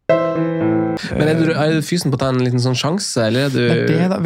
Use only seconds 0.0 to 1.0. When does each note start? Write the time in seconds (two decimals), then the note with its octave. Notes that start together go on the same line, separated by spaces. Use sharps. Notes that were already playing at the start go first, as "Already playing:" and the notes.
0.09 E3 C5 E5
0.35 E3
0.61 A2